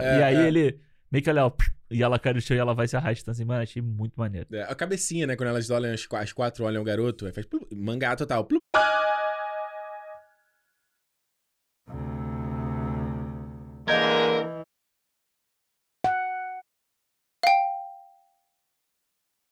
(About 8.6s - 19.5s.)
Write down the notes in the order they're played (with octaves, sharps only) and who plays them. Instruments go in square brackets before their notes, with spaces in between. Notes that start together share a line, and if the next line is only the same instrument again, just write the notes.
[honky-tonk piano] D#5 G#5 D6 F6 F#6 G#6
[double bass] D2 C3
[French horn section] D3 G#3 A#3 [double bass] E3 [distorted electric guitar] A#4 [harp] D#5 G6 G#6
[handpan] F#5
[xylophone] F5 G5